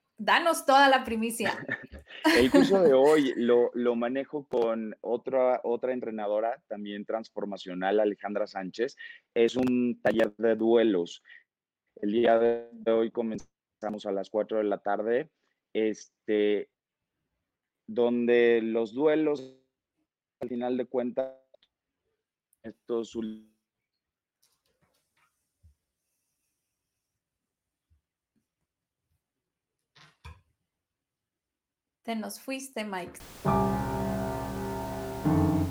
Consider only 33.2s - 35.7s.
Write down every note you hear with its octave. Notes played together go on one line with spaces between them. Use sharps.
D#1 C2 G#5 D6
F#1 F2 D3 D#3